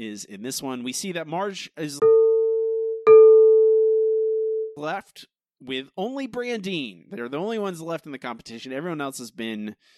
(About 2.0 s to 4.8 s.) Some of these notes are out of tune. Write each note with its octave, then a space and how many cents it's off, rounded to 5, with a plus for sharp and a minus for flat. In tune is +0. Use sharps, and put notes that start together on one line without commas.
A4 +30
A4 +0